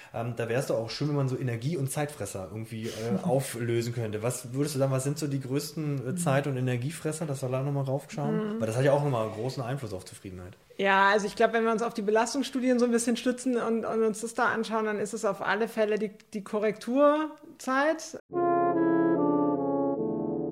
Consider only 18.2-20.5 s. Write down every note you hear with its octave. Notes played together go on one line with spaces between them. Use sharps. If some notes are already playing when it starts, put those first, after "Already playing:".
F2 C#3 F3 F4
E4
D4
C#4
E2 D3 F3 A3